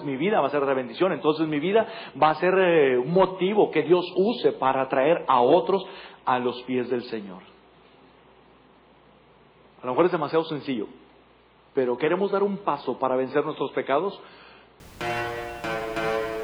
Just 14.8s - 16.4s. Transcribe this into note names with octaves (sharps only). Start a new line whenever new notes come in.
A#2
A2
A2